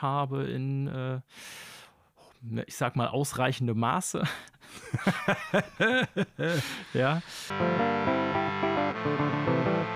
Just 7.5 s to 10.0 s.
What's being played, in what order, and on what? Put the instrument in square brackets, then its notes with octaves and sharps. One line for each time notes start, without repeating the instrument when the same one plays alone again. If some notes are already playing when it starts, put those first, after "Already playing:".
Already playing: [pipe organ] G2 D3 G3
[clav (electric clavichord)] F3 A3
A#3 D4
C4 E4
E4 G4
E4 G4
D4 F4
[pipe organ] A2 F3 A3
[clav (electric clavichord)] D3
D3
D3
C3 E3
E3 G3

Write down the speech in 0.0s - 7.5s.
habe in, äh, ich sag mal, ausreichendem Maße. ja.